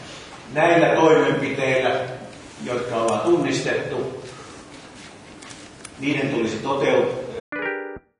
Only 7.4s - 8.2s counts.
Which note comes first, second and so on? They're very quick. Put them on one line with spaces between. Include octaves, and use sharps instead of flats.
D4 B4 G#4 A#4 G4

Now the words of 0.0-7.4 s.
näillä toimenpiteillä, jotka ollaan tunnistettu, niiden tulisi, toteut-